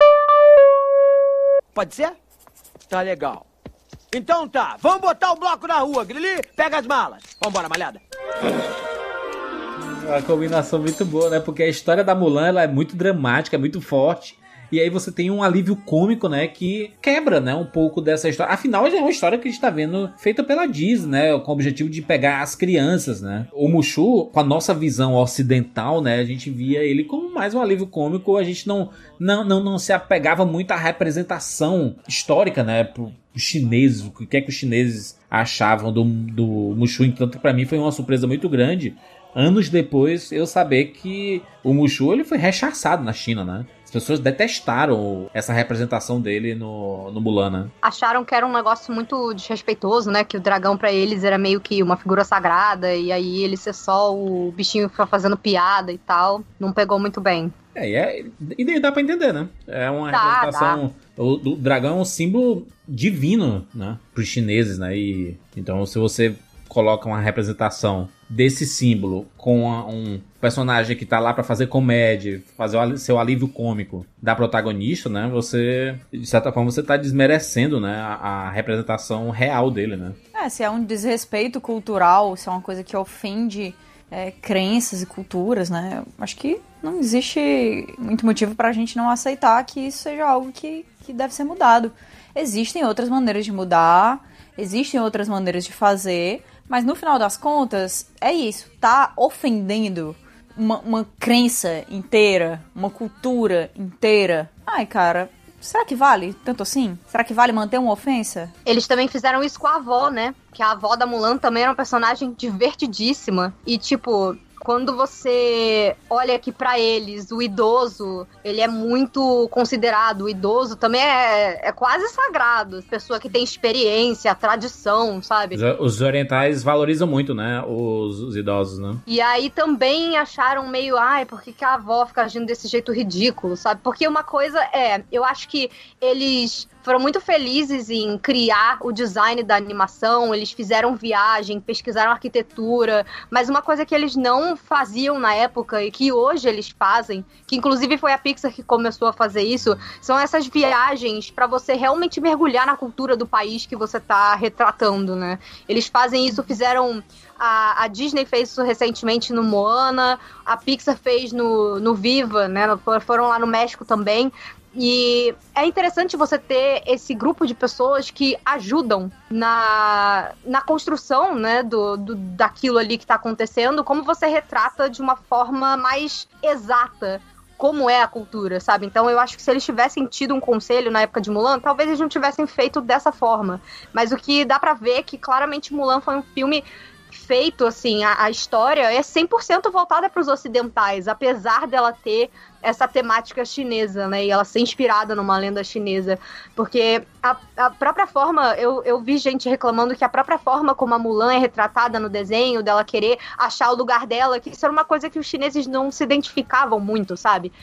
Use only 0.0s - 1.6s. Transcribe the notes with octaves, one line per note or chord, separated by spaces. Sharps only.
D5
D5
C#5